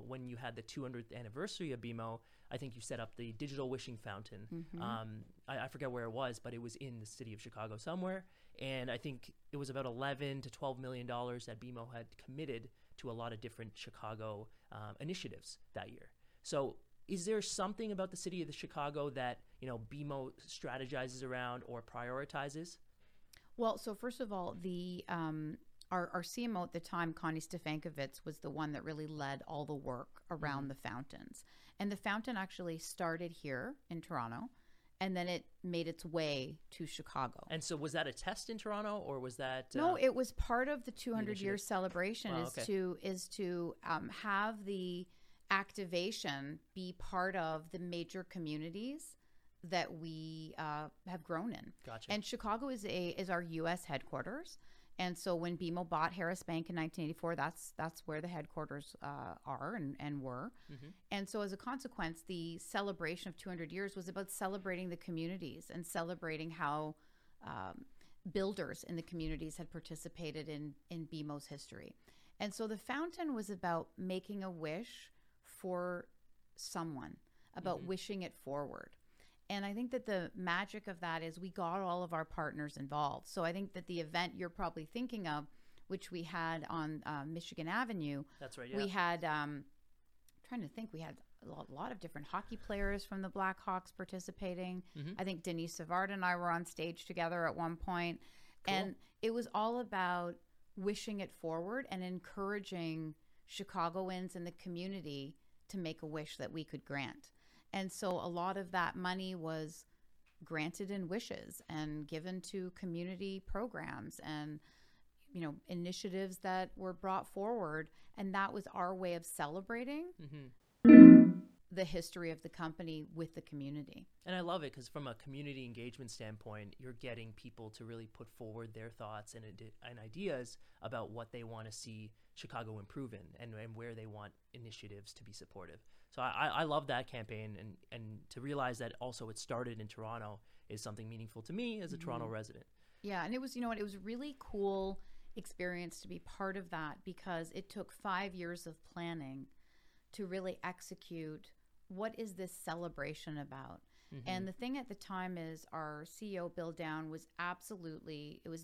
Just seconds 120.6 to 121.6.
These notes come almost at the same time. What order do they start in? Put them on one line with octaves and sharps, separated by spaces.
A#3 D#4 C4 F#3 F3